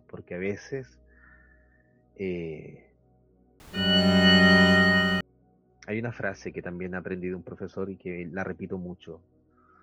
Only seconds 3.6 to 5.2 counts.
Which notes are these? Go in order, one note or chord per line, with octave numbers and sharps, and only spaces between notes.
F#2 G3 D#5 F#6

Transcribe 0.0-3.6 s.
porque a veces eh,